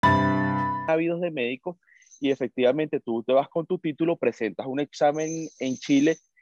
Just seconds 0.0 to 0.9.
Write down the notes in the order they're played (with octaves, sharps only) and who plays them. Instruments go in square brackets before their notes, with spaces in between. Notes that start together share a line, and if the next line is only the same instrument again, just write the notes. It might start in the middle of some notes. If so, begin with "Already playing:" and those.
[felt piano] G2 C3 [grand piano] B5 A6